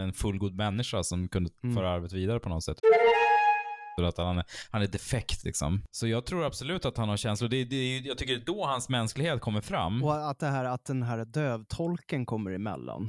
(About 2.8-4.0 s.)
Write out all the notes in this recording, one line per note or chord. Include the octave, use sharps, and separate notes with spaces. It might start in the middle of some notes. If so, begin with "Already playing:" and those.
A4
F5
A#4
A#5
G#5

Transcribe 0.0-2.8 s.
en fullgod människa som kunde Mm. föra arvet vidare på något sätt.